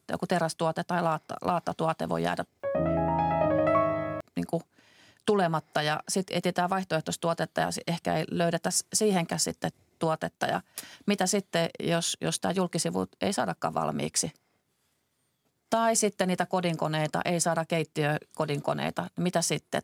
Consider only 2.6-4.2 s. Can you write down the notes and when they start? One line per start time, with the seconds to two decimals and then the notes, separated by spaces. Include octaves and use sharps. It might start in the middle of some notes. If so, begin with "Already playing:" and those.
2.63 C#5
2.75 E2 C#3 E3 D#5
2.86 E5
2.97 G#5
3.08 A#5
3.19 G#5
3.31 E5
3.41 G#2 D#3 D#5
3.50 C#5
3.58 D#5
3.67 E5
3.75 C#6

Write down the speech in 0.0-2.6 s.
joku terästuote tai laatta, laattatuote voi jäädä